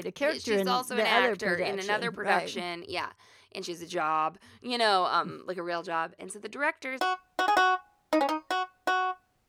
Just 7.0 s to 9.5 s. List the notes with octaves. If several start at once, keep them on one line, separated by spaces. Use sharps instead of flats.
F#4
F#4
G#4
F#4
D#4
C#4
D#4
F#4
F#4